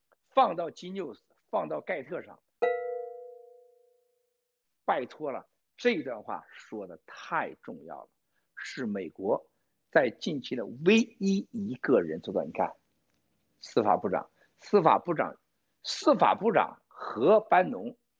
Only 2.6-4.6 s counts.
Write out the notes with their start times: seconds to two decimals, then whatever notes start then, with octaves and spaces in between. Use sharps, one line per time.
2.62 A#4 B4 F5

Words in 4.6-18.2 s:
拜托了，这段话说的太重要了，是美国。在近期的唯一一个人做到，你看，司法部长、司法部长、司法部长和班农